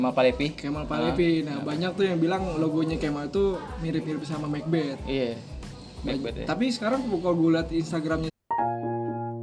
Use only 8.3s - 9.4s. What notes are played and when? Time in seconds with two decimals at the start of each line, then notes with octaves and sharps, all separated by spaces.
8.51 A#5
8.58 A#2 F5 G#5
8.83 A#2
9.08 A#2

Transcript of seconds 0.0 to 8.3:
Mal Palepi Kemal Palevi. Nah banyak tuh yang bilang logonya Kemal itu mirip-mirip sama Macbeth. iya Macbeth ya Tapi sekarang kalau gue liat Instagramnya